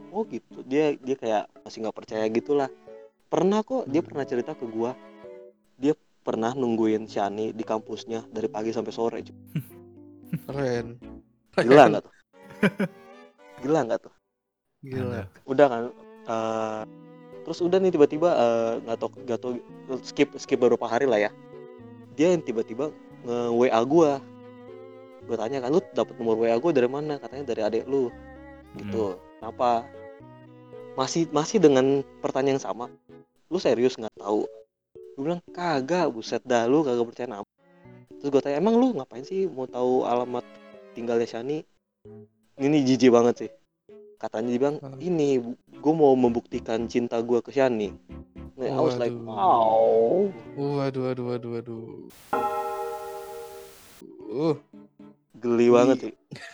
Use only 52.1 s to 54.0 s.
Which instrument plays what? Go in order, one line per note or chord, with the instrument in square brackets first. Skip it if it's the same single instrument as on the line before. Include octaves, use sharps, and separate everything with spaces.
[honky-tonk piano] G4 A#4 D#5 G#5 C6 E6